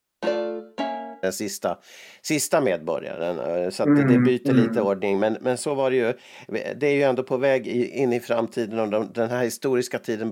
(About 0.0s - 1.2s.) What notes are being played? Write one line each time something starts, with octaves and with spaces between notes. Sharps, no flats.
A3 F4 F#4 A4 D5
A#3 C#4 E5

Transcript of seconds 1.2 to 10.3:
den sista, sista medborgaren. Så att det, mm, byter mm. lite ordning. Men, men så var det ju. Det är ju ändå på väg in i framtiden och de, den här historiska tiden